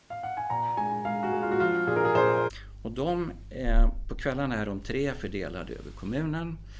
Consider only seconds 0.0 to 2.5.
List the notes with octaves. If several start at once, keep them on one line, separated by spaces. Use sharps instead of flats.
F5
F#5
G#5
A#2 A#5
G#3 G#5
G#3 F5
F#4
G#3
F4
F#4
F3 F4
A#2 G#4
A#4
G#4
A#2 C5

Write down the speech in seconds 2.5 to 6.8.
Och de, eh, på kvällarna är de tre fördelade över kommunen,